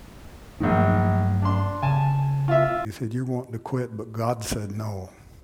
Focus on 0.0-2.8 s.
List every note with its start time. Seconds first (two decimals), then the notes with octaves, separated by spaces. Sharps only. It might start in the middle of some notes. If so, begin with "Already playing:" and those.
0.60 A#1 G2 D#3 F#3 A3
1.42 D4 C6
1.82 C#3 G#5 A5
2.48 F4 E5